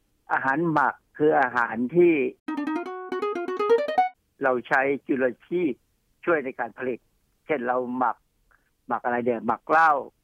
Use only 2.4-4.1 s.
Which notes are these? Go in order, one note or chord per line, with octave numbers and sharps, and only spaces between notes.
D#4
D4
D#4
F4
F#4
F#4
G#4
F4
F#4
G#4
A#4
D5
D#5
F#5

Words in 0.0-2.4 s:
อาหารหมักคืออาหารที่